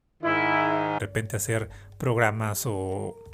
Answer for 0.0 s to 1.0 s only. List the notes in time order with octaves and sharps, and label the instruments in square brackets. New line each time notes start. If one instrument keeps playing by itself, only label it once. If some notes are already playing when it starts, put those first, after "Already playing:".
[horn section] G#2 D#3 E4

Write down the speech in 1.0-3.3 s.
repente hacer programas o,